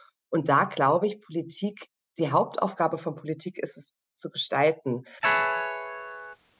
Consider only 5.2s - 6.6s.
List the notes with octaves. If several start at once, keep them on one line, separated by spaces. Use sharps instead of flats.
G#4 A4 B4 C#5 E5 A5